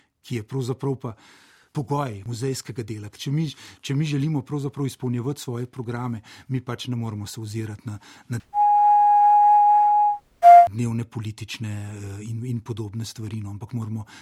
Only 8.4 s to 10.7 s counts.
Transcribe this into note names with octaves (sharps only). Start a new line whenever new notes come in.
G#5
F5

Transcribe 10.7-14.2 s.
dnevne politične eh, in, in podobne stvari, no, ampak moramo,